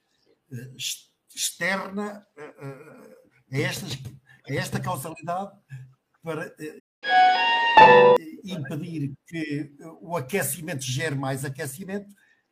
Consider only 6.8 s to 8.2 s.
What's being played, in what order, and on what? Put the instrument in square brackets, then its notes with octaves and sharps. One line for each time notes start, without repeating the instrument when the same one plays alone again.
[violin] F#5 G#6
A#5
[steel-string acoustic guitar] D2 G3 B4 [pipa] A5